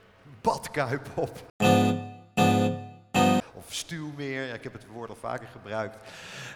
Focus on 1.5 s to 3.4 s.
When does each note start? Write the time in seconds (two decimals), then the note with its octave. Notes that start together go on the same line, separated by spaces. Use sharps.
1.60 G#2 F3 B3 D4
2.38 G#2 F3 B3 D4
3.15 G2 F3 B3 D#4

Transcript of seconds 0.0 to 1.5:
badkuip op.